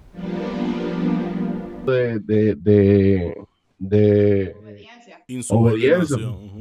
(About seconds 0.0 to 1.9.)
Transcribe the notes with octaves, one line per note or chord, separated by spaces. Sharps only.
F3 G3 A#3 B3 D4